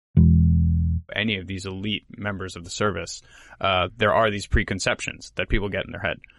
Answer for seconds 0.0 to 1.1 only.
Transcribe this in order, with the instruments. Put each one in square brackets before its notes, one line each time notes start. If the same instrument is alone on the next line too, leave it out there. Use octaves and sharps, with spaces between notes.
[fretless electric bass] E1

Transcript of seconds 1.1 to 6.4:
any of these elite members of the service, uh, there are these preconceptions that people get in their head.